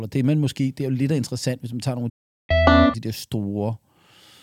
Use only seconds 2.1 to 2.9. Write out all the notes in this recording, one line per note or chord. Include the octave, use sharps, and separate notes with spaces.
E2 E5
B3 C#4 D4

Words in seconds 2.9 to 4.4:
de der store,